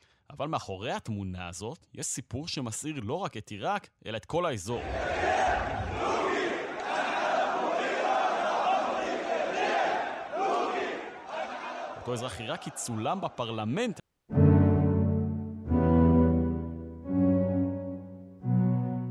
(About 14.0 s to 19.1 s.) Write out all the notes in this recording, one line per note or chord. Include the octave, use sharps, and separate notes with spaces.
F#2 D3 A3
E2 C#3 E3 G3 B3
G2 F#3 C#4
B2 F#3 B3